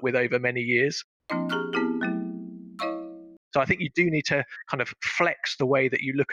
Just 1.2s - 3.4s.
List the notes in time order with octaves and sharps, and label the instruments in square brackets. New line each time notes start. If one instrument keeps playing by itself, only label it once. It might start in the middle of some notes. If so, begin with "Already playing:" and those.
[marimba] F3 A#3 C4 D4 E4 D#5
G4 G#4 A#5 C#6 F6 F#6
B3 C4 E4 G4 G#4
F#3 A3 E4
E4 C#5 D#5 F5 C#6 E6